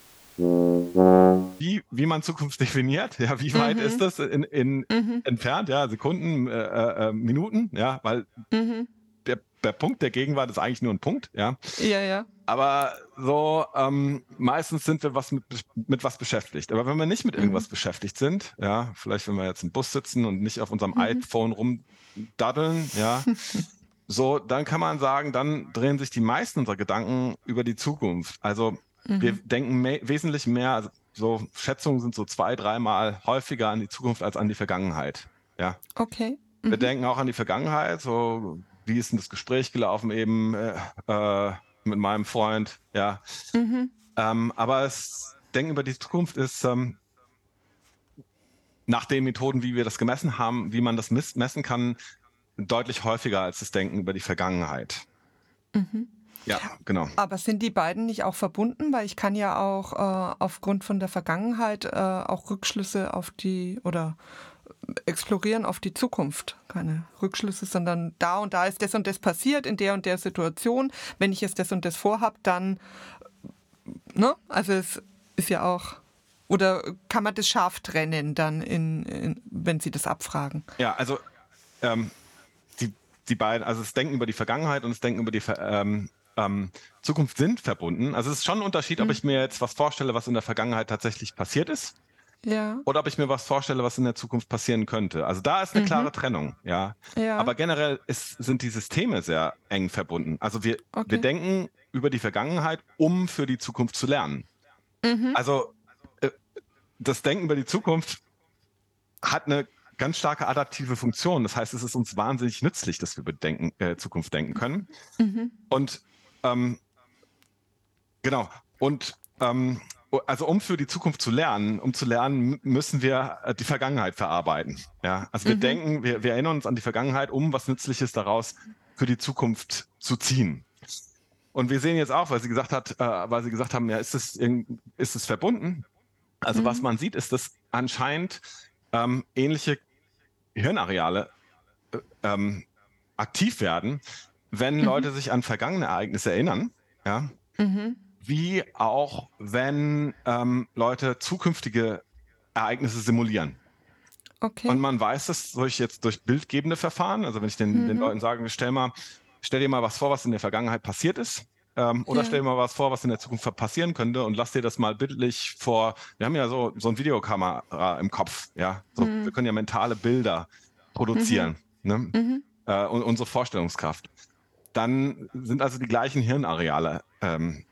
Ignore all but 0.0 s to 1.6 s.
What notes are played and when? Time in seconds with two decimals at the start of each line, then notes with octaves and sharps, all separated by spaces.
0.39 F2
0.96 F#2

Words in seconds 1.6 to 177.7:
wie, wie man Zukunft definiert. Ja, wie weit mhm. ist das in, in mhm. entfernt? Ja, Sekunden, äh, äh, äh Minuten, ja, weil der Punkt der Gegenwart ist eigentlich nur ein Punkt, ja. Ja, ja. Aber so ähm, meistens sind wir was mit, mit was beschäftigt. Aber wenn wir nicht mit mhm. irgendwas beschäftigt sind, ja, vielleicht wenn wir jetzt im Bus sitzen und nicht auf unserem mhm. iPhone rumdaddeln, ja, so, dann kann man sagen, dann drehen sich die meisten unserer Gedanken über die Zukunft. Also mhm. wir denken mehr, wesentlich mehr, also so Schätzungen sind so zwei, dreimal häufiger an die Zukunft als an die Vergangenheit. Ja. Okay. Wir mhm. denken auch an die Vergangenheit, so wie ist denn das Gespräch gelaufen eben äh, äh, mit meinem Freund, ja. Mhm. Ähm, aber das Denken über die Zukunft ist ähm, nach den Methoden, wie wir das gemessen haben, wie man das messen kann, deutlich häufiger als das Denken über die Vergangenheit. Mhm. Ja, genau. Aber sind die beiden nicht auch verbunden? Weil ich kann ja auch äh, aufgrund von der Vergangenheit äh, auch Rückschlüsse auf die oder explorieren auf die Zukunft. Keine Rückschlüsse, sondern da und da ist das und das passiert in der und der Situation. Wenn ich jetzt das und das vorhab, dann, ne? Also es ist ja auch, oder kann man das scharf trennen dann, in, in wenn Sie das abfragen? Ja, also ähm, die, die beiden, also das Denken über die Vergangenheit und das Denken über die ähm, ähm, Zukunft sind verbunden. Also es ist schon ein Unterschied, mhm. ob ich mir jetzt was vorstelle, was in der Vergangenheit tatsächlich passiert ist ja. Oder ob ich mir was vorstelle, was in der Zukunft passieren könnte. Also da ist eine mhm. klare Trennung, ja. ja. Aber generell ist, sind die Systeme sehr eng verbunden. Also wir, okay. wir denken über die Vergangenheit, um für die Zukunft zu lernen. Mhm. Also äh, das Denken über die Zukunft hat eine ganz starke adaptive Funktion. Das heißt, es ist uns wahnsinnig nützlich, dass wir über Denken, äh, Zukunft denken können. Mhm. Und ähm, genau. Und ähm, also um für die Zukunft zu lernen, um zu lernen, müssen wir äh, die Vergangenheit verarbeiten. Ja, also wir mhm. denken, wir, wir erinnern uns an die Vergangenheit, um was Nützliches daraus für die Zukunft zu ziehen. Und wir sehen jetzt auch, weil sie gesagt hat, äh, weil sie gesagt haben, ja, ist es ist es verbunden? Also mhm. was man sieht, ist, dass anscheinend ähm, ähnliche Hirnareale äh, ähm, aktiv werden, wenn mhm. Leute sich an vergangene Ereignisse erinnern. Ja. Mhm wie auch wenn ähm, Leute zukünftige Ereignisse simulieren. Okay. Und man weiß das durch jetzt durch bildgebende Verfahren. Also wenn ich den, mhm. den Leuten sage, stell mal, stell dir mal was vor, was in der Vergangenheit passiert ist. Ähm, oder ja. stell dir mal was vor, was in der Zukunft passieren könnte und lass dir das mal bildlich vor. Wir haben ja so, so ein Videokamera im Kopf, ja. So, mhm. Wir können ja mentale Bilder produzieren. Mhm. Ne? Mhm. Äh, und unsere Vorstellungskraft dann sind also die gleichen Hirnareale ähm,